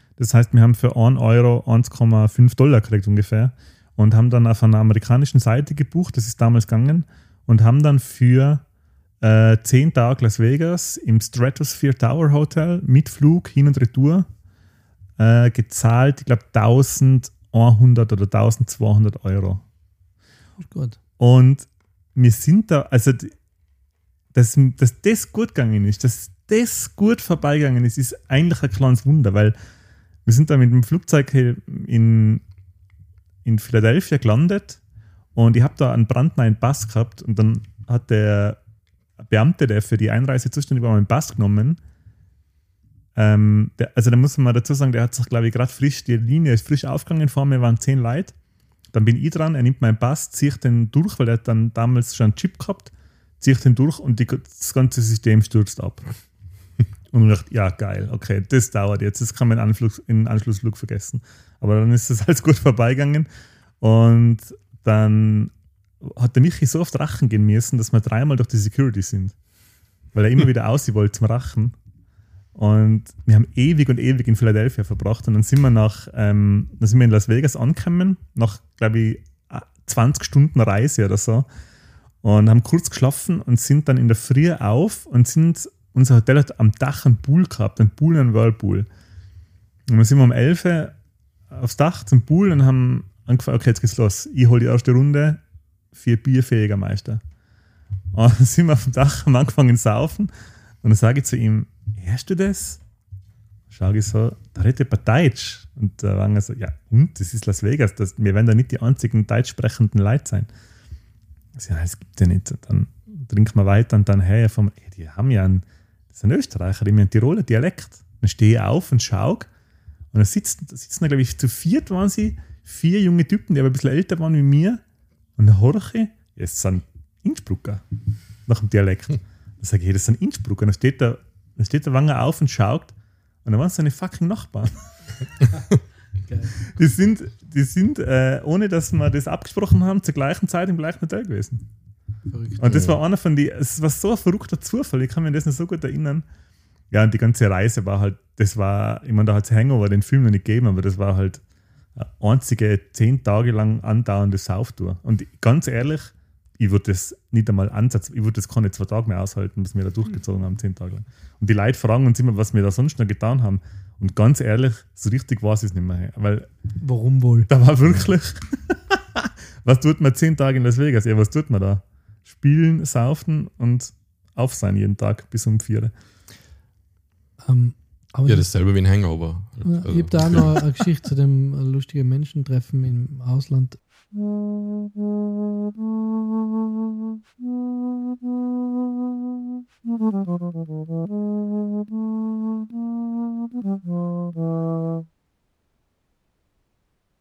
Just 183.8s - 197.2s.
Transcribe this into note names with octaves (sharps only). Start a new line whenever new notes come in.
G#3
G#3
A3
B3
B3
A#3
A3
G3
F3
F3
E3
D#3
E3
G#3
A3
A#3
B3
G3
F3
E3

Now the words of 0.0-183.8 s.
Das heißt, wir haben für 1 Euro 1,5 Dollar gekriegt ungefähr. Und haben dann auf einer amerikanischen Seite gebucht, das ist damals gegangen. Und haben dann für äh, 10 Tage Las Vegas im Stratosphere Tower Hotel mit Flug hin und retour äh, gezahlt, ich glaube 1100 oder 1200 Euro. Ist gut. Und wir sind da, also dass, dass das gut gegangen ist, dass das gut vorbeigegangen ist, ist eigentlich ein kleines Wunder, weil wir sind da mit dem Flugzeug in, in Philadelphia gelandet und ich habe da einen brandneuen Pass gehabt und dann hat der Beamte, der für die Einreise zuständig war, meinen Pass genommen. Ähm, der, also da muss man dazu sagen, der hat sich, glaube ich, gerade frisch, die Linie ist frisch aufgegangen, vor mir waren zehn Leute. Dann bin ich dran, er nimmt meinen Pass, zieht den durch, weil er hat dann damals schon einen Chip gehabt, zieht den durch und die, das ganze System stürzt ab. Und ich dachte, ja, geil, okay, das dauert jetzt, das kann man in Anflug, in Anschlussflug vergessen. Aber dann ist das alles gut vorbeigegangen und dann hat der Michi so oft Rachen gehen müssen, dass wir dreimal durch die Security sind. Weil er immer wieder aussehen wollte zum Rachen. Und wir haben ewig und ewig in Philadelphia verbracht und dann sind wir nach, ähm, dann sind wir in Las Vegas angekommen, nach, glaube ich, 20 Stunden Reise oder so. Und haben kurz geschlafen und sind dann in der Früh auf und sind, unser Hotel hat am Dach einen Pool gehabt, einen Pool einen Whirlpool. Und dann sind wir um 11 Uhr aufs Dach zum Pool und haben angefangen, okay, jetzt geht's los. Ich hole die erste Runde, vier bierfähiger Meister. Und dann sind wir auf dem Dach, haben angefangen zu saufen und dann sage ich zu ihm, hörst du das? Schau ich so, da redet jemand Deutsch. Und da waren wir so, ja, und? Das ist Las Vegas, das, wir werden da nicht die einzigen deutsch sprechenden Leute sein. Ich so, ja, das gibt ja nicht. Und dann trinken wir weiter und dann, hey, vom, ey, die haben ja einen, das ist ein Österreicher, die haben einen Tiroler Dialekt. Dann stehe ich auf und schaue und dann sitzen, da sitzen glaube ich, zu viert waren sie, vier junge Typen, die aber ein bisschen älter waren wie mir. Und dann horche ich, es sind Innsbrucker, nach dem Dialekt. Dann sage ich, hey, das sind Innsbrucker. Dann steht der, dann steht der Wanger auf und schaut und dann waren es seine fucking Nachbarn. Geil. Die sind, die sind äh, ohne dass wir das abgesprochen haben, zur gleichen Zeit im gleichen Hotel gewesen. Verrückt. Und das war einer von die, es war so ein verrückter Zufall, ich kann mich an das noch so gut erinnern. Ja, und die ganze Reise war halt, das war, ich meine, da hat es Hangover den Film noch nicht gegeben, aber das war halt eine einzige zehn Tage lang andauernde Sauftour. Und ganz ehrlich, ich würde das nicht einmal ansetzen, ich würde das keine zwei Tage mehr aushalten, bis wir da durchgezogen haben, zehn Tage lang. Und die Leute fragen uns immer, was wir da sonst noch getan haben. Und ganz ehrlich, so richtig ich es nicht mehr. Weil Warum wohl? da war wirklich. was tut man zehn Tage in Las Vegas? Ja, was tut man da? Spielen, saufen und auf sein jeden Tag bis um vier. Ähm, aber Ja, das, dasselbe wie ein Hangover. Also, ich habe da auch noch eine Geschichte zu dem lustigen Menschentreffen im Ausland.